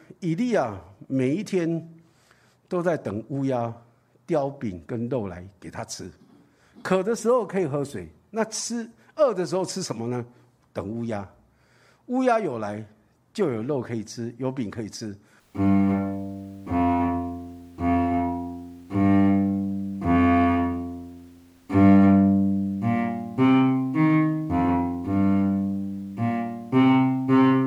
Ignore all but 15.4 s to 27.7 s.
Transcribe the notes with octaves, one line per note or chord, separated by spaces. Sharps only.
G2
F2
F2
G2
F2
G2
A#2
C3
D#3
F2
G2
A#2
C3
C3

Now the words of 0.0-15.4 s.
以利亚每一天都在等乌鸦叼饼跟肉来给他吃，渴的时候可以喝水，那吃饿的时候吃什么呢？等乌鸦，乌鸦有来就有肉可以吃，有饼可以吃。